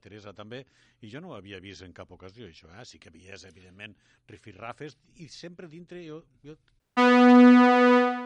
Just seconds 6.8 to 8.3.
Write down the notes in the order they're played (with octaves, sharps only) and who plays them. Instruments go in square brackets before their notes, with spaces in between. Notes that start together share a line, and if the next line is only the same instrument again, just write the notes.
[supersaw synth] B3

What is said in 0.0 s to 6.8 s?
Teresa també, i jo no ho havia vist en cap ocasió, això. Eh? Sí que havies, evidentment, rifirrafes, i sempre dintre, jo, jo